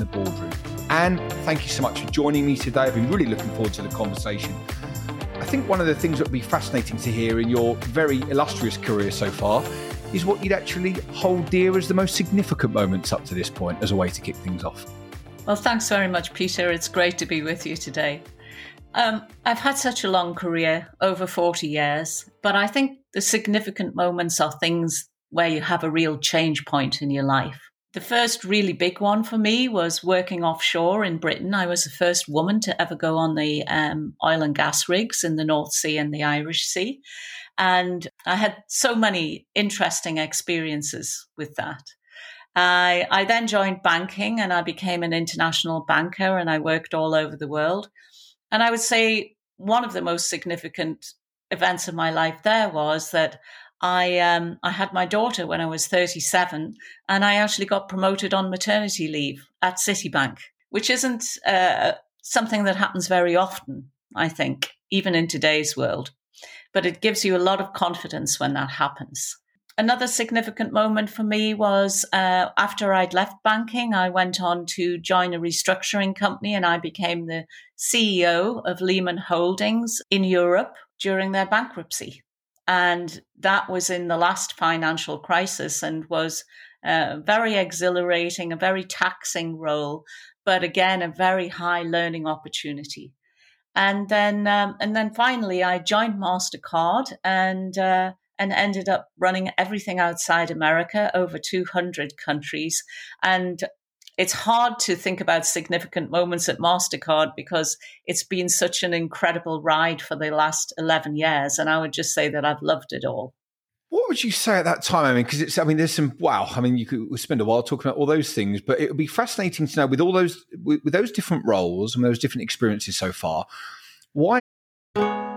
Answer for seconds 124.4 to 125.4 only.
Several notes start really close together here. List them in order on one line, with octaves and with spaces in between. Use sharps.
G#3 B3 C#5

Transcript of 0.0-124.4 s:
the boardroom. Ann, thank you so much for joining me today. I've been really looking forward to the conversation. I think one of the things that would be fascinating to hear in your very illustrious career so far is what you'd actually hold dear as the most significant moments up to this point as a way to kick things off. Well, thanks very much, Peter. It's great to be with you today. Um, I've had such a long career, over 40 years, but I think the significant moments are things where you have a real change point in your life. The first really big one for me was working offshore in Britain. I was the first woman to ever go on the um, oil and gas rigs in the North Sea and the Irish Sea. And I had so many interesting experiences with that. I, I then joined banking and I became an international banker and I worked all over the world. And I would say one of the most significant events of my life there was that I um, I had my daughter when I was 37, and I actually got promoted on maternity leave at Citibank, which isn't uh, something that happens very often. I think, even in today's world but it gives you a lot of confidence when that happens. Another significant moment for me was uh, after I'd left banking, I went on to join a restructuring company and I became the CEO of Lehman Holdings in Europe during their bankruptcy. And that was in the last financial crisis and was uh, very exhilarating, a very taxing role, but again, a very high learning opportunity. And then, um, and then finally, I joined Mastercard and uh, and ended up running everything outside America, over 200 countries. And it's hard to think about significant moments at Mastercard because it's been such an incredible ride for the last 11 years. And I would just say that I've loved it all. What would you say at that time? I mean, because it's, I mean, there's some, wow. I mean, you could spend a while talking about all those things, but it would be fascinating to know with all those, with, with those different roles and those different experiences so far, why